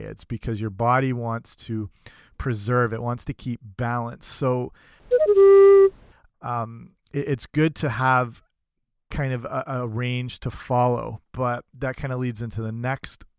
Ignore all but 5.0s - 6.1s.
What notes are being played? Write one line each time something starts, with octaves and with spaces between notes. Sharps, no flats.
B4
D#5
G#4
G4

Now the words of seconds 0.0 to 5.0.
It's because your body wants to preserve, it wants to keep balance. So